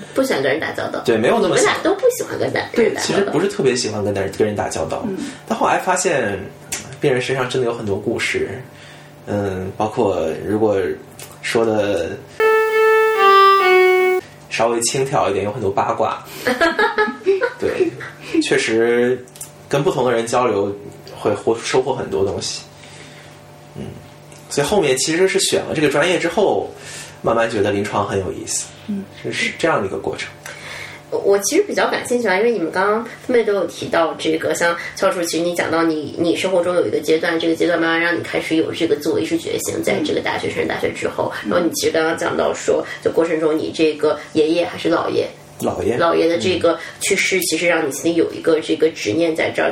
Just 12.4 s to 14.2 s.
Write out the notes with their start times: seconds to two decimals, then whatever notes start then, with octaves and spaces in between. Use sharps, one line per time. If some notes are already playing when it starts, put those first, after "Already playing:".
Already playing: A4
12.71 A4
13.16 G4
13.61 F#4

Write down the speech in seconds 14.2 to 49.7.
稍微轻佻一点，有很多八卦。对，确实跟不同的人交流会获收获很多东西。嗯，所以后面其实是选了这个专业之后，慢慢觉得临床很有意思。嗯，是是这样的一个过程。我其实比较感兴趣啊，因为你们刚刚分别都有提到这个，像教授，其实你讲到你你生活中有一个阶段，这个阶段慢慢让你开始有这个自我意识觉醒，在这个大学升大学之后，然后你其实刚刚讲到说，就过程中你这个爷爷还是姥爷，老爷，姥爷的这个去世，其实让你心里有一个这个执念在这儿。